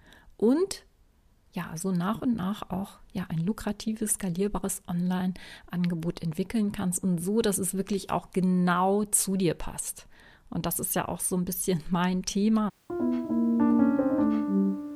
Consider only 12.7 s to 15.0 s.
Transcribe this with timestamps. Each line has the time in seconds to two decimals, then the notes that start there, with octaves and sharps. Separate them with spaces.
12.90 F4
13.00 B3 E4
13.24 D#4
13.30 A#3 E4
13.60 D4
13.71 D4
13.79 C#4
13.99 C4
14.10 D#4
14.18 A3 D4
14.49 G3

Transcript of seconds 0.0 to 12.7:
und ja, so nach und nach auch ja ein lukratives, skalierbares Online-Angebot entwickeln kannst und so, dass es wirklich auch genau zu dir passt. Und das ist ja auch so ein bisschen mein Thema.